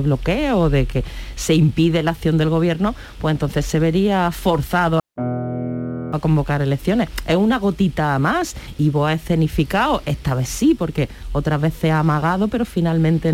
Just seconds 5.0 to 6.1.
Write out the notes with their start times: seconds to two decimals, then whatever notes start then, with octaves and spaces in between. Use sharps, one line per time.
5.17 E2 B2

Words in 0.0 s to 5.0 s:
bloqueo, de que se impide la acción del gobierno, pues entonces se vería forzado